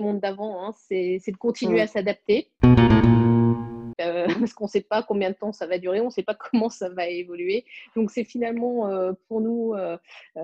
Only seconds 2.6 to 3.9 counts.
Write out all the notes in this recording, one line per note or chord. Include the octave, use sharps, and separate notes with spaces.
B2
A#2
A2
A#2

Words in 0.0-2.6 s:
le monde d'avant, hein. c'est de continuer à s'adapter.